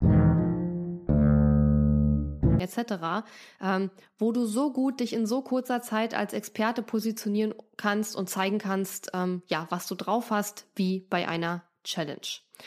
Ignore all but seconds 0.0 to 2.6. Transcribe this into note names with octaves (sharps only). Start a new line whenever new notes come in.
B1 E2 G#2 D#3
F3
D2
C#2 A2 E3